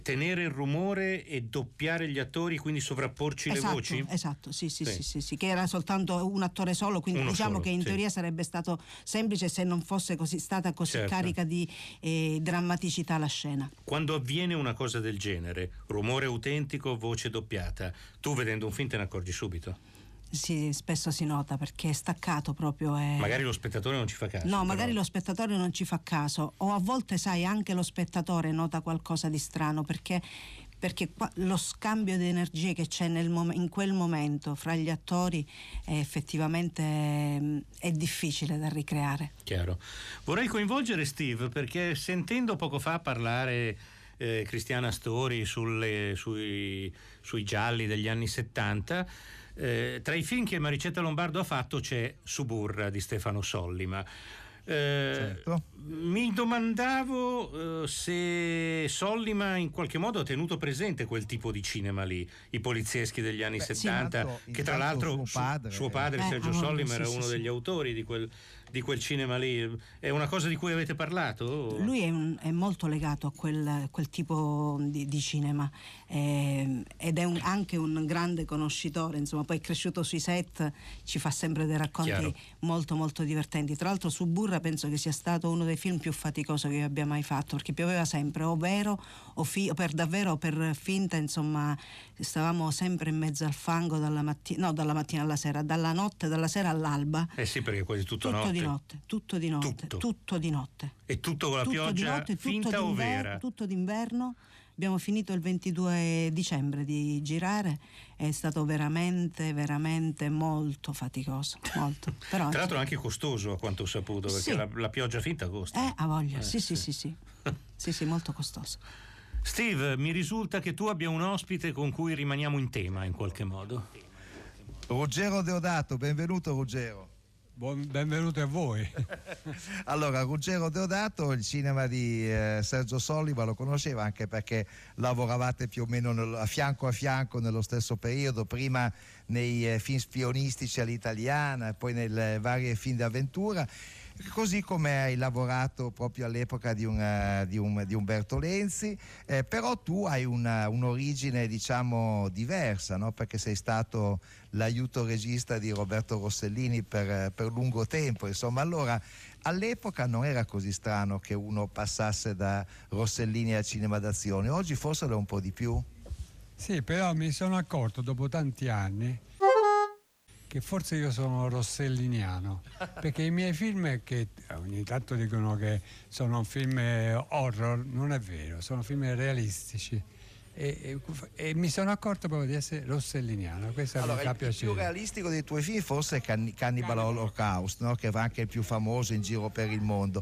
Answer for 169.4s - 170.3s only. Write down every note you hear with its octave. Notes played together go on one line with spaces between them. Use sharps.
G4
C5
A4
G#4